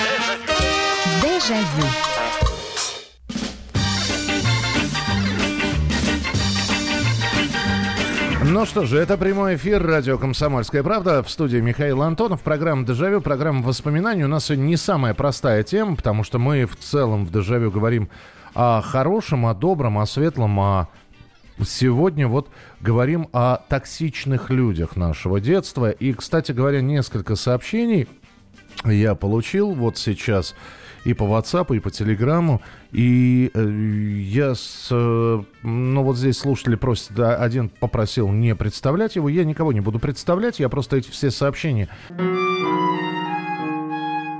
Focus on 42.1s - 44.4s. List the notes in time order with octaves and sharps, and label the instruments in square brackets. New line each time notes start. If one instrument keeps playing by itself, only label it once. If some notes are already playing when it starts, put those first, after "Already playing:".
Already playing: [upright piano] F3
F#3
[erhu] D6
[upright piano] D#3
[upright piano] F3 [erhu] B5
[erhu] A#5
G#5
[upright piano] D#3
[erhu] G#5